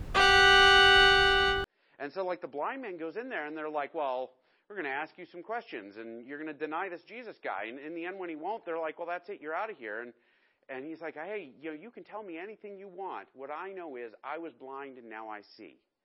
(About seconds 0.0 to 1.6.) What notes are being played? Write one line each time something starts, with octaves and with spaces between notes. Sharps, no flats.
G4 F#5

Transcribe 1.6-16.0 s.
And so, like the blind man goes in there, and they're like, "Well, we're going to ask you some questions, and you're going to deny this Jesus guy." And in the end, when he won't, they're like, "Well, that's it. You're out of here." And and he's like, "Hey, you know, you can tell me anything you want. What I know is I was blind and now I see."